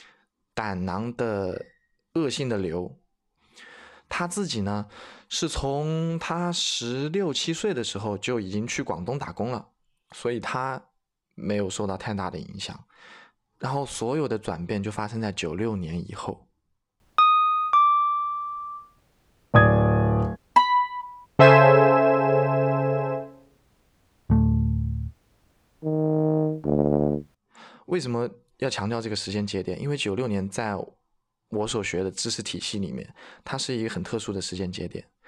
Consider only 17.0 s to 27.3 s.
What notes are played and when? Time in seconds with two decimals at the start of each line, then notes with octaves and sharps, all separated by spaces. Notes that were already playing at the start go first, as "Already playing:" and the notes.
17.18 D#6
17.73 D6
19.54 D1 D5 D#6 G#6
20.56 B5
21.39 C#3 A4 C5 E5 G#5 E7
24.30 D1 A3
25.84 D#3
26.64 D2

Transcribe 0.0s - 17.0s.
胆囊的恶性的瘤。他自己呢，是从他十六七岁的时候就已经去广东打工了，所以他没有受到太大的影响。然后所有的转变就发生在九六年以后。